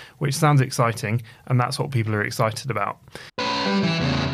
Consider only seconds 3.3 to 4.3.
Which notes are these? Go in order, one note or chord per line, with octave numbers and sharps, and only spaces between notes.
C#4 B4
G3
E3
E2 C#3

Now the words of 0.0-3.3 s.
which sounds exciting and that's what people are excited about.